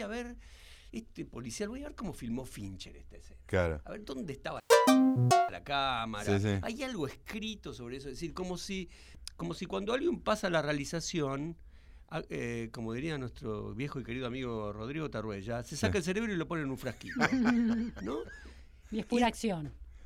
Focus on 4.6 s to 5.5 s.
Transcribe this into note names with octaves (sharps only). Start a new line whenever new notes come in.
A#4 C5 D5 B5
C4 D#5 G5 D6
B2
F#4 F5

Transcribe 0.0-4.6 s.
a ver este policial, voy a ver cómo filmó Fincher esta escena. Claro. A ver, ¿dónde estaba